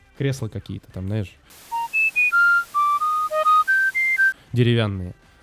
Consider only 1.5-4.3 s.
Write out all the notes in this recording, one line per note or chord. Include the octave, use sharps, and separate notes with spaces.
A#5
E7
D#7
F6
D6
D#6
D#5
D#6
G6
C7
G6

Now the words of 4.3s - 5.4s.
деревянные.